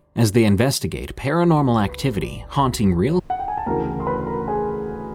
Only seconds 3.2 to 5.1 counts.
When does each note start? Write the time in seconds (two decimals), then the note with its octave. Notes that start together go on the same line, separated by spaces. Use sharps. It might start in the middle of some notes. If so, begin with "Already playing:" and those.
3.30 F#5
3.39 G5
3.48 G#5
3.57 A5
3.66 D2 C#3 E3 A#4 A#5
4.00 C6
4.07 B4 B5
4.27 A#4 A#5
4.48 G#4 G#5